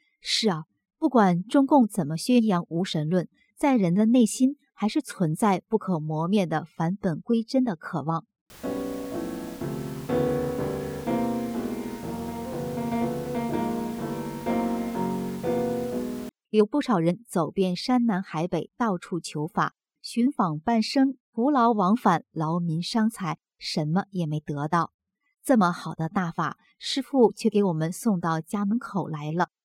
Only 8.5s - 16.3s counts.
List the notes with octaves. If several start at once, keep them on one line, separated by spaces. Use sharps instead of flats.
B1 B2 G3 B3 C#4
B1 A2 F3 A3
D2 C3 F3 A3
E1 D2 C#3 E3 B3 C#4
E1 D2 D3 G3
E2 C3 E3 A#3 C4
C2 B2 G#3
E1 E2 B2 F#3 A#3
A#3
C4
G1 F2 C3 F3 A#3 B3
A#3
A#3
D2 C#3 F3 A3 B3
B3
A#3
G#1 G#2 F3 G#3 A#3
G1 G2 E3 A3
B1 A2 F#3 A#3 C4
F#2 C#3 F#3 A#3
E2 C3 F3 A#3 B3
B1 B2 G#3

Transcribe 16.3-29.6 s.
有不少人走遍山南海北，到处求法，寻访半生，徒劳往返，劳民伤财，什么也没得到。这么好的大法，师父却给我们送到家门口来了。